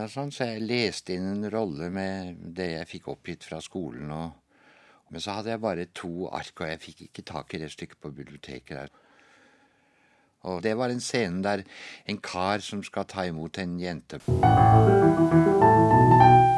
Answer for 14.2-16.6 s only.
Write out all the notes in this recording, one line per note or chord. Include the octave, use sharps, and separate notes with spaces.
F#1
A1 F#5
A1
A2
G3
E3
E3
E3
G3
A2 A5
E3
B1 A5
E3
A5
B1 G5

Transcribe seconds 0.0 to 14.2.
ja, sånn, så jeg leste inn en rolle med det jeg fikk oppgitt fra skolen. Og, men så hadde jeg bare to ark, og jeg fikk ikke tak i det stykket på biblioteket der. Og det var en scene der en kar som skal ta imot en jente